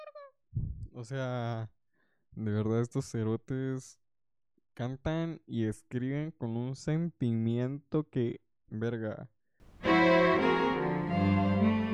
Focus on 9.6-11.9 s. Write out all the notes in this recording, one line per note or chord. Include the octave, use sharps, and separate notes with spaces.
F3 E4 F#4 C5 C#5 E5
F3 A#3 C4 F#4 G#4 A#4
D3 F3
G2 D4 C5 F5
G3 A3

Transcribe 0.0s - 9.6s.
O sea, de verdad estos cerotes cantan y escriben con un sentimiento que, verga.